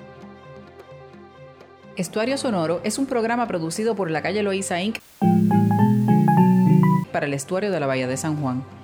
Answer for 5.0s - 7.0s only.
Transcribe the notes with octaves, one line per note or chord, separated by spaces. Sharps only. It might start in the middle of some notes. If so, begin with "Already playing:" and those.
A2 F3 G#3 G5
A2 E3 G3 G#5
G#5
B2 G#3 A5
D3 F3 G#3 G#5
G#5
B2 F#3 A5
C3 D#3 F#3
B5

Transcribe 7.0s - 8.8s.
para el estuario de la Bahía de San Juan.